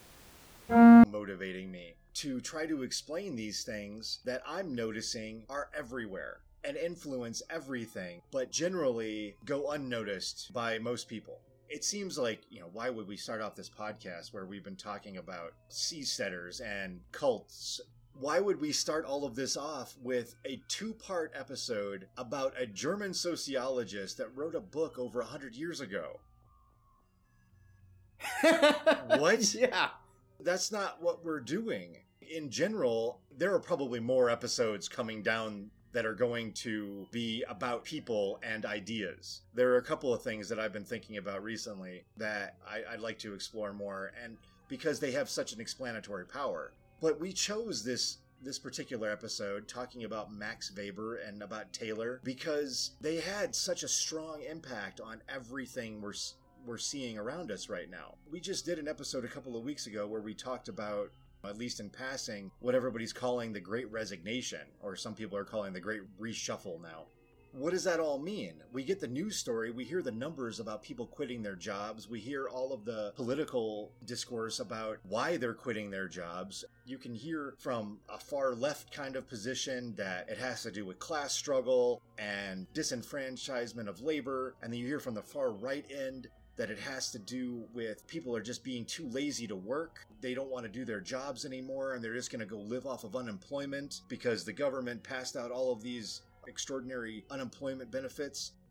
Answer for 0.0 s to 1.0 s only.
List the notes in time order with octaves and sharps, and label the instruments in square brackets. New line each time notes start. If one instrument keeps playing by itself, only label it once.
[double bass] A#3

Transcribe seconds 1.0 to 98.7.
motivating me to try to explain these things that I'm noticing are everywhere and influence everything, but generally go unnoticed by most people. It seems like, you know, why would we start off this podcast where we've been talking about seasteaders and cults? Why would we start all of this off with a two part episode about a German sociologist that wrote a book over a hundred years ago? What? Yeah. That's not what we're doing. In general, there are probably more episodes coming down that are going to be about people and ideas. There are a couple of things that I've been thinking about recently that I, would like to explore more, and because they have such an explanatory power. But we chose this this particular episode talking about Max Weber and about Taylor because they had such a strong impact on everything we're we're seeing around us right now. We just did an episode a couple of weeks ago where we talked about at least in passing, what everybody's calling the Great Resignation, or some people are calling the Great Reshuffle now. what does that all mean? We get the news story, we hear the numbers about people quitting their jobs, we hear all of the political discourse about why they're quitting their jobs. You can hear from a far left kind of position that it has to do with class struggle and disenfranchisement of labor, and then you hear from the far right end that it has to do with people are just being too lazy to work. They don't want to do their jobs anymore and they're just going to go live off of unemployment because the government passed out all of these extraordinary unemployment benefits.